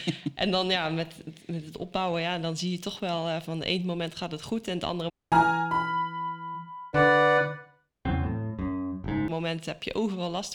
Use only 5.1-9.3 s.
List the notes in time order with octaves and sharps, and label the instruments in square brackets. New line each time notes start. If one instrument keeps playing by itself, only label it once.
[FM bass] E3 [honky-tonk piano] G#5 A#5 F6
[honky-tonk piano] B5
[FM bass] D3 [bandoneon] B4 D5 F#5
[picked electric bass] E2 C#3 F#3 C4
A2
F#2
F#1 G#2